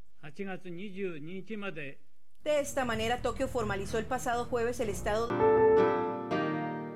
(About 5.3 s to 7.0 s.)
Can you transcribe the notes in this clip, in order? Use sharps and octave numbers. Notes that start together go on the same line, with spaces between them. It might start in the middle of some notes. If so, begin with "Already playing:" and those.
Already playing: A#2 D3 G3 C4 D4
A4
A4
A#2 G3 D4
D#3 A#3 D#4 G4